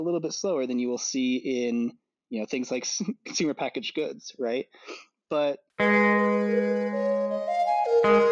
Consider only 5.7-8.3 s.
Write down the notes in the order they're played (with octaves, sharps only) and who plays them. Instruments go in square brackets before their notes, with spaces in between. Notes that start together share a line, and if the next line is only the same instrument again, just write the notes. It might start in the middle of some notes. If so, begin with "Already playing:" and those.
[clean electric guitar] G#3 [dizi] B4
[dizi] B4
A#4
B4
C#5
D#5
F5
G#5
A#4
[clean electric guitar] G#3 [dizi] A#4